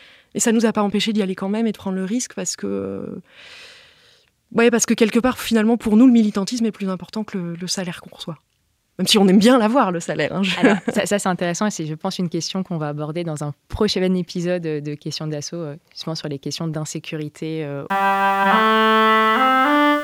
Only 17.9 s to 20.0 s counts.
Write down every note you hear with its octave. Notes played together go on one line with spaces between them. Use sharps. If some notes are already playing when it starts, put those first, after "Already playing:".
Already playing: G3
G3
A3
C4
D4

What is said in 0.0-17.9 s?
Et ça nous a pas empêché d'y aller quand même et de prendre le risque parce que. Euh, parce que quelque part, finalement, pour nous, le militantisme est plus important que le, salaire qu'on reçoit. Même si on aime bien l'avoir, le salaire. hein, je- Alors, ça, ça, c'est intéressant et c'est, je pense, une question qu'on va aborder dans un prochain épisode de questions d'assaut, euh, justement sur les questions d'insécurité euh,